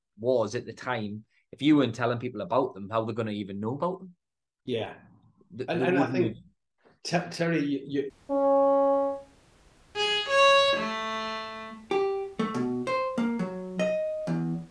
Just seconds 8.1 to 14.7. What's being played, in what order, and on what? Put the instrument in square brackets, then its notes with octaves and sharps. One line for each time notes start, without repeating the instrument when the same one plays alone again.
[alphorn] C#4
[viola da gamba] G#4
C#5
A3
[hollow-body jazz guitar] G4
A3
B2
C5
A#3
F#3
D#5
E2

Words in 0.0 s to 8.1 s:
was at the time. If you weren't telling people about them, how they're going to even know about them? Yeah. and, and I think Terry,